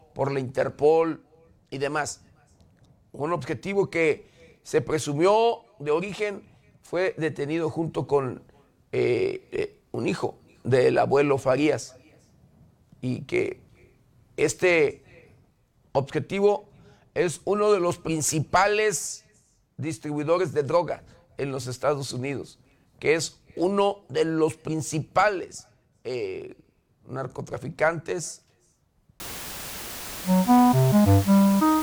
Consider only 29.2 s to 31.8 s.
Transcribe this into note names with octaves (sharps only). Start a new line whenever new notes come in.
F#3
B3
C3
G#3
G2
G3
D#4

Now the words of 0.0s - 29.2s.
por la Interpol y demás. Un objetivo que se presumió de origen fue detenido junto con eh, eh, un hijo del abuelo Farías y que este objetivo es uno de los principales distribuidores de droga en los Estados Unidos, que es uno de los principales eh, narcotraficantes